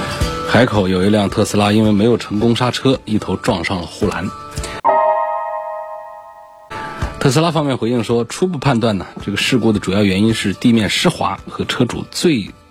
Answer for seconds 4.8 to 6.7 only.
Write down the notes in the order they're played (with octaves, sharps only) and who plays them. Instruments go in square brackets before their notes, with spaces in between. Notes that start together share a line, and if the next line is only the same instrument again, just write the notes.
[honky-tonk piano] D#5 E5 G#5 A#5 C6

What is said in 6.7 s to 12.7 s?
特斯拉方面回应说，初步判断呢，这个事故的主要原因是地面湿滑和车主最